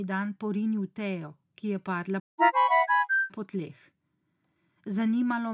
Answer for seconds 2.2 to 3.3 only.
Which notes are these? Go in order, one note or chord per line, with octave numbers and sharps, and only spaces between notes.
E4 F4 A#5
C5 G#5 B5 C#6
E5 F#5 B5
G#5 B5 G#6
G6